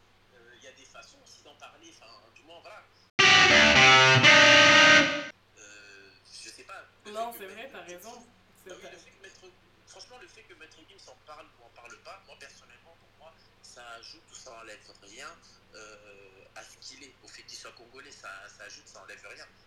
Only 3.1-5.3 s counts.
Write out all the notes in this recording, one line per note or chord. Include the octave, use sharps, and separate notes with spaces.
F#4 G4
D2
C3
D4 D#4